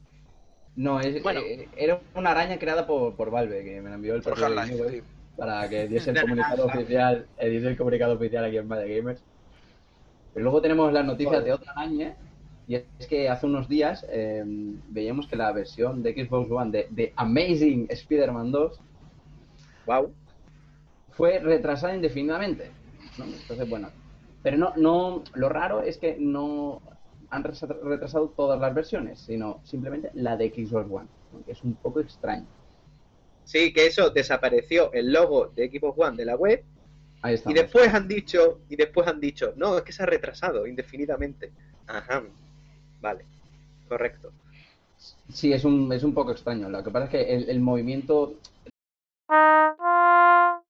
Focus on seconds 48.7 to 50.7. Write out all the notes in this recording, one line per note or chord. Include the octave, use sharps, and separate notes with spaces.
D#4
F4